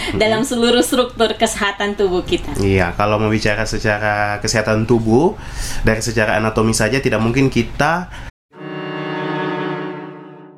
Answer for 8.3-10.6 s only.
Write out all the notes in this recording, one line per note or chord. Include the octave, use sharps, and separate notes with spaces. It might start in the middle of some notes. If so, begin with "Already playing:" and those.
D3 D#3 F#3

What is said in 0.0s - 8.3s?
dalam seluruh struktur kesehatan tubuh kita? Iya, kalau mau bicara secara kesehatan tubuh dari secara anatomi saja tidak mungkin kita